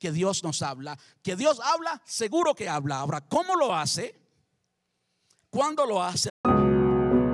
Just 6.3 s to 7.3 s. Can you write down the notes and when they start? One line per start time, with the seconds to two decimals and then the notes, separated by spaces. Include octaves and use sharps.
6.45 C#2 B2 F#3 B3 D#6
7.11 B2 F#3 B3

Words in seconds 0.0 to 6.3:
que Dios nos habla. Que Dios habla, seguro que habla. Ahora, ¿cómo lo hace? ¿Cuándo lo hace?